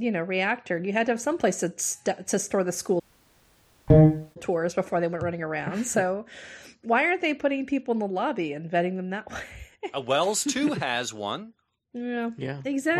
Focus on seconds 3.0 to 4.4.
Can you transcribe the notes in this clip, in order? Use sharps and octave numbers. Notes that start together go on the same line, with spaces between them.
D#3